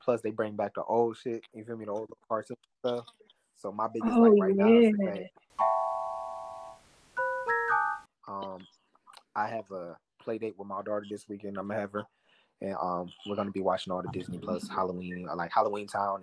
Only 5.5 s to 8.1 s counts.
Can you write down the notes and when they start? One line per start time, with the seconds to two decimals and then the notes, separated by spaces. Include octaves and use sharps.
5.59 E5 F#5 G5 A5 B5 C#6
7.17 C5 B5 F#6
7.46 A#4 A#5 E6 G#6 A#6
7.68 G#5 A5 D6 D#6 F#6 G6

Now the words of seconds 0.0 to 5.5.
Plus, they bring back the old shit. You feel me? The old cartoon stuff. So my biggest Oh, like right now is the